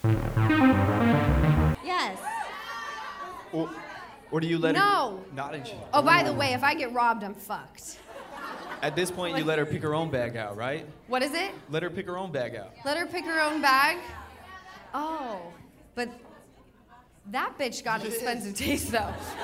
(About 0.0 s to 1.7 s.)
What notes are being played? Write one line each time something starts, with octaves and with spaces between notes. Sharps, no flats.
A2
D#1
A2
D#4
C4
G2
G#2
A#3
D3
C2
D#3
D#2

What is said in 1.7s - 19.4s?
Yes. Or, or do you let No. her? Not in. Oh, by the way, if I get robbed, I'm fucked. At this point, you let her pick her own bag out, right? What is it? Let her pick her own bag out. Let her pick her own bag? Oh, but that bitch got expensive taste though.